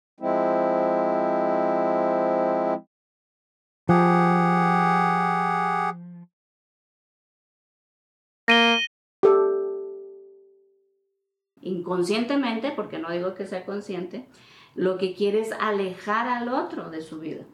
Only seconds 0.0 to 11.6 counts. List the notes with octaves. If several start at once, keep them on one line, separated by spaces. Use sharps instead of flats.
F3 G#3 C4 E4
F3 G4 G#4 F#5
A#3 A#6 D#7 G7
G4 A4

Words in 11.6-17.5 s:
inconscientemente, porque no digo que sea consciente, lo que quiere es alejar al otro de su vida.